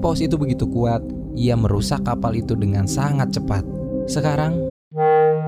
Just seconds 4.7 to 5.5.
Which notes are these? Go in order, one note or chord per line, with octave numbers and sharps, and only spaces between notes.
D#3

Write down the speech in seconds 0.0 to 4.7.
paus itu begitu kuat, ia merusak kapal itu dengan sangat cepat. Sekarang,